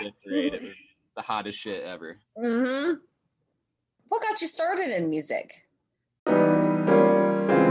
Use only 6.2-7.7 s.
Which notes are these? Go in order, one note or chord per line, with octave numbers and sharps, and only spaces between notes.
E3 G3 B3 D#4
G3 A#3 C#4 F4
C#3 E3 G#3 C4 F4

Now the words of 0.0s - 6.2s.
fifth grade. It was the hottest shit ever. Mm-hmm. What got you started in music?